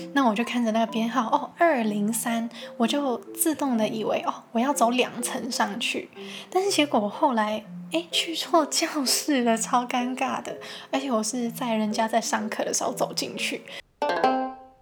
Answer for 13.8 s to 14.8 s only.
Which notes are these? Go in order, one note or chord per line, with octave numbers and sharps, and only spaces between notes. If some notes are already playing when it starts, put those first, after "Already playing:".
D4
F3
E3
C4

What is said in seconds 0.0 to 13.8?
那我就看着那个编号哦，二零三，我就自动的以为哦，我要走两层上去，但是结果我后来哎去错教室了，超尴尬的，而且我是在人家在上课的时候走进去，